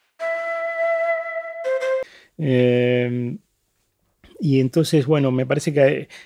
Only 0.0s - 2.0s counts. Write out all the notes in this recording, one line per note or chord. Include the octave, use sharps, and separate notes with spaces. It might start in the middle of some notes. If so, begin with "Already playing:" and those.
E5
C5
C5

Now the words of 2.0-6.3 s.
Eh, y entonces, bueno, me parece que